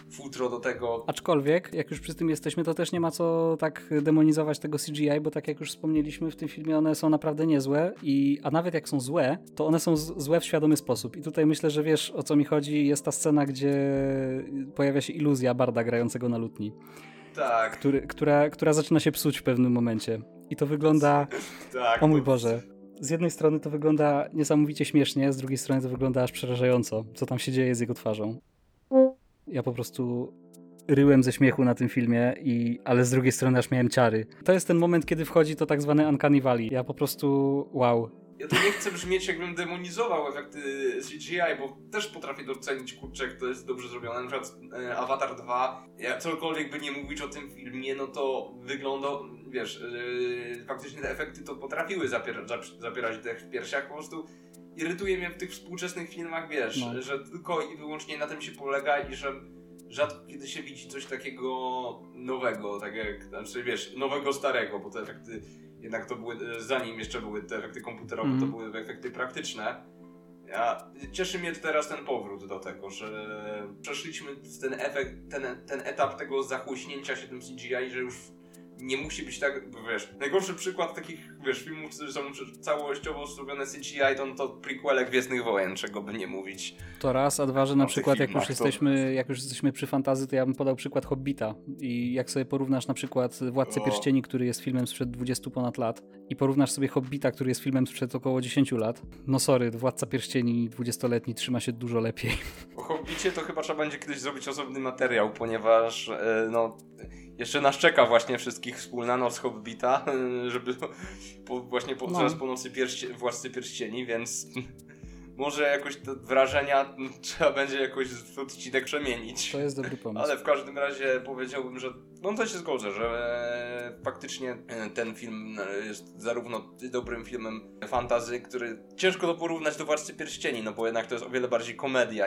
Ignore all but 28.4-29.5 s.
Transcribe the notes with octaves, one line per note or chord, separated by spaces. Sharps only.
C4